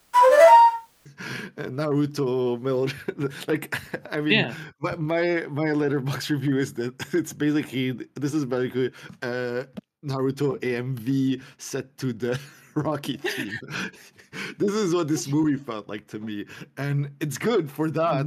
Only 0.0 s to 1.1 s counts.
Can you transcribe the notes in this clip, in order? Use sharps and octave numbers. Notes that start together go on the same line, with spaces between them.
B5
C5
D5
E5
A#5